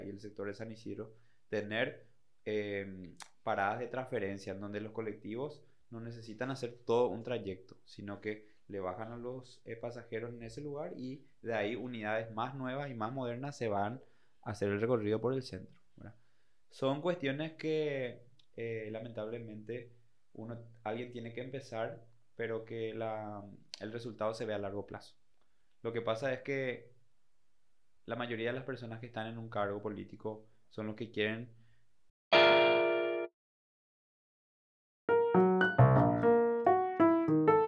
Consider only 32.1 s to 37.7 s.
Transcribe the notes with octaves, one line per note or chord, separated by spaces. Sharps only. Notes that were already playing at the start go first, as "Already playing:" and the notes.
F4 G#4 A#4 D5 E5
A#4
F#3
F#6
C2
A#1
A#3
F#4
E4
D#3
A4